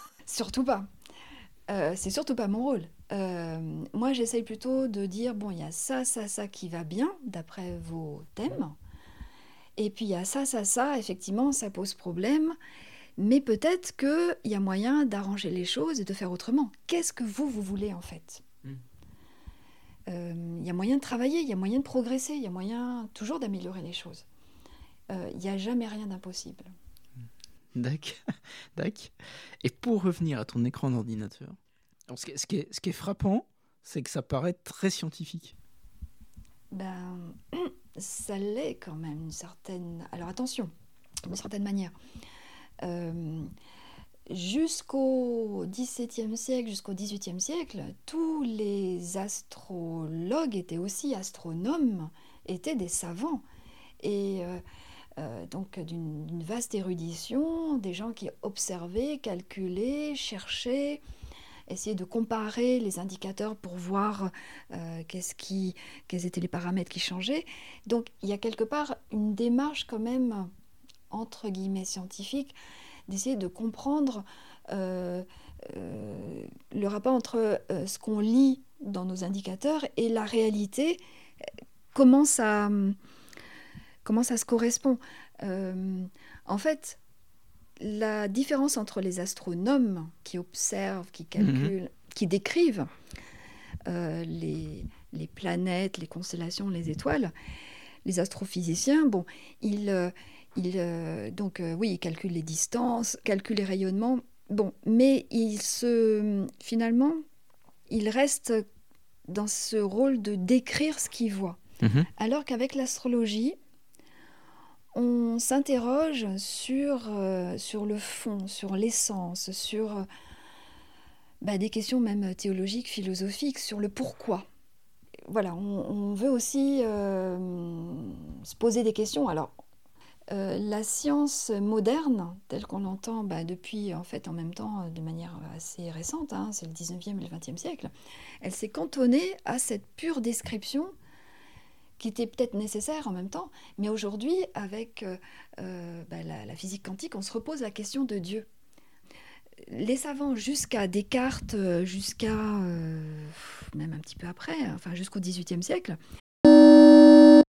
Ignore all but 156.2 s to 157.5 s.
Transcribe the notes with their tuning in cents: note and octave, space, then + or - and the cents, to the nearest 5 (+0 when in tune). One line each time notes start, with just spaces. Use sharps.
C4 -25 D#4 +0 D5 -15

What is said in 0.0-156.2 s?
surtout pas. Euh, c'est surtout pas mon rôle. Moi j'essaye plutôt de dire bon il y a ça ça ça qui va bien d'après vos thèmes. Et puis il y a ça ça ça effectivement ça pose problème. Mais peut-être qu'il y a moyen d'arranger les choses et de faire autrement. Qu'est-ce que vous, vous voulez en fait? Mm. Euh, Il y a moyen de travailler, il y a moyen de progresser, il y a moyen toujours d'améliorer les choses. Euh, Il n'y a jamais rien d'impossible. Dac, dac. Et pour revenir à ton écran d'ordinateur, alors, ce, qui est, ce qui est- ce qui est frappant, c'est que ça paraît très scientifique. Ben, ça l'est quand même, une certaine. Alors attention, d'une certaine manière. Euh, jusqu'au XVIIe siècle, jusqu'au XVIIIe siècle, tous les astrologues étaient aussi astronomes, étaient des savants. Et euh, euh, donc d'une vaste érudition, des gens qui observaient, calculaient, cherchaient, essayaient de comparer les indicateurs pour voir qui, quels étaient les paramètres qui changeaient. Donc il y a quelque part une démarche quand même, entre guillemets, scientifique, d'essayer de comprendre euh, euh, le rapport entre euh, ce qu'on lit dans nos indicateurs et la réalité, comment ça, comment ça se correspond. En fait, la différence entre les astronomes qui observent, qui calculent, qui décrivent les, les planètes, les constellations, les étoiles, les astrophysiciens, bon, ils, euh, donc euh, oui, ils calculent les distances, calculent les rayonnements, bon, mais ils se, finalement, ils restent dans ce rôle de décrire ce qu'ils voient. Alors qu'avec l'astrologie, on s'interroge sur, euh, sur le fond, sur l'essence, sur euh, bah, des questions même théologiques, philosophiques, sur le pourquoi. Voilà, on, on veut aussi euh, se poser des questions. Alors, euh, la science moderne, telle qu'on l'entend bah, depuis, en fait, en même temps, euh, de manière assez récente, hein, c'est le 19e et le 20e siècle, elle s'est cantonnée à cette pure description qui était peut-être nécessaire en même temps, mais aujourd'hui, avec euh, bah, la, physique quantique, on se repose la question de Dieu. Les savants, jusqu'à Descartes, jusqu'à même un petit peu après, enfin jusqu'au XVIIIe siècle,